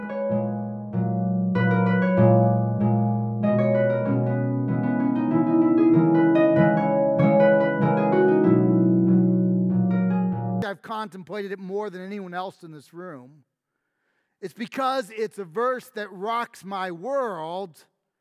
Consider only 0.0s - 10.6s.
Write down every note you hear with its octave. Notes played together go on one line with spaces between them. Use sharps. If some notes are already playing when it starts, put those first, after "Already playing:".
Already playing: G#3 B4
C#5
A#2 G#3
A#2 F#3
A#2 F#3 B4
A#4
B4
C#5
A#2 G#3
A#2 G#3
B2 G#3 D#5
C#5
B4
A#4
B2 G#3 C#4
B3
C#3 E3 G#3 B3
B3
C#4
D#4
C#3 E3 G#3 E4
D#4
E4
G#4
C#3 E3 G#3 A#4
B4
D#5
C#3 E3 G#3 B4
C#5
C#3 E3 G#3 C#5
B4
B4
C#3 E3 G#3 A#4
G#4
F#4
D#4
B2 F#3 E4
B2 F#3
A#2 F#3
A#4
G#4
A#2 F#3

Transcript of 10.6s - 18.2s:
I've contemplated it more than anyone else in this room. It's because it's a verse that rocks my world